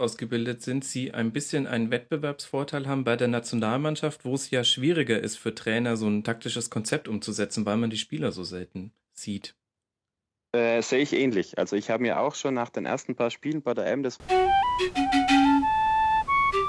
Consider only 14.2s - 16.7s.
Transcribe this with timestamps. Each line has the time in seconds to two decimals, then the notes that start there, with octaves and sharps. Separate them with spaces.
14.29 F#4 F#5
14.46 G5
14.63 B5
14.79 F#4
14.95 C#4 F#5
15.06 G5
15.12 C#4 F#5
15.28 C#4 G5
15.45 A5
15.62 A5
16.27 C#6
16.53 G4 D6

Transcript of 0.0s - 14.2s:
ausgebildet sind, sie ein bisschen einen Wettbewerbsvorteil haben bei der Nationalmannschaft, wo es ja schwieriger ist für Trainer, so ein taktisches Konzept umzusetzen, weil man die Spieler so selten sieht? Äh, sehe ich ähnlich. Also ich habe mir auch schon nach den ersten paar Spielen bei der M, das